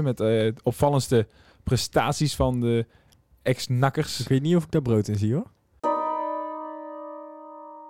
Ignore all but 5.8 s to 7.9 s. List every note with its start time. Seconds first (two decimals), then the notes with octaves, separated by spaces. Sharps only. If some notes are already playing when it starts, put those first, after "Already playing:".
5.83 D#4 D5 B5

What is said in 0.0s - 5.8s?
met eh, de opvallendste prestaties van de ex-nakkers. Ik weet niet of ik daar brood in zie hoor.